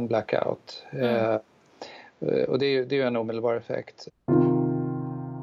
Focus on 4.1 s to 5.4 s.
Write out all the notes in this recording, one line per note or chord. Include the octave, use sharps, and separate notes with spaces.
C3 D#3 F4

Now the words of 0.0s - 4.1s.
en blackout. Mm. Eh, och det är, det är ju en omedelbar effekt.